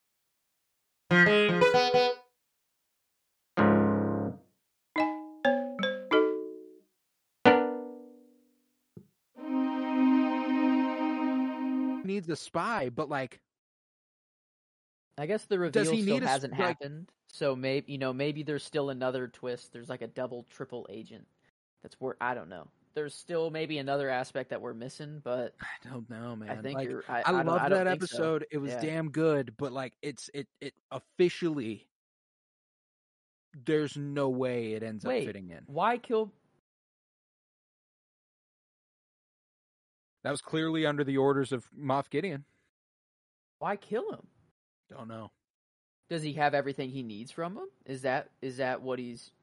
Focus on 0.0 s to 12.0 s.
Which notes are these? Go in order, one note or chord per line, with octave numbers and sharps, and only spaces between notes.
F3
G#3
F3
B4
B3
B3
C#2 G#2 D3 F3
D#4 D#5 G#5
B3 C5 C#5
G3 C5
D#4 F#4 A4 D#5
B3 D4 A#4
C4 D#4